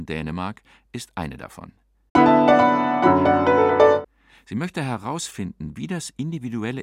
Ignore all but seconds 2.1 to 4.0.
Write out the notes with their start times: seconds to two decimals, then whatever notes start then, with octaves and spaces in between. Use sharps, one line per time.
2.15 D3 B3 E4 F#5 B5
2.26 E5 A5
2.48 D5 F#5
2.59 F#5 B5
3.02 F#2 D3 F#3 F#5 B5
3.25 D5 F#5
3.47 B4
3.57 A4
3.69 B4
3.80 A4 D5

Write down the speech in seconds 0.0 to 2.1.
Dänemark ist eine davon.